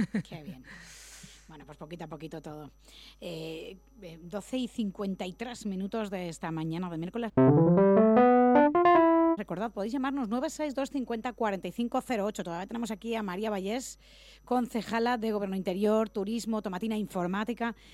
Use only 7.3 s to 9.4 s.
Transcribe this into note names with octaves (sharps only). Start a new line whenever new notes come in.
C3
D3
E3
F3
G3
A3
B3
D4
F4
F4
E4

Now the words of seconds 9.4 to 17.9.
Recordad, podéis llamarnos 962 50 4508. Todavía tenemos aquí a María Vallés, concejala de Gobierno Interior, Turismo, Tomatina Informática